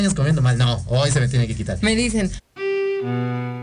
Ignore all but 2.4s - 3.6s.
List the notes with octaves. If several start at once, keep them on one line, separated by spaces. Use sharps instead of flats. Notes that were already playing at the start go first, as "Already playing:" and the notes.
G4
B2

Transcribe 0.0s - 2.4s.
años comiendo mal. No, hoy se me tiene que quitar. Me dicen,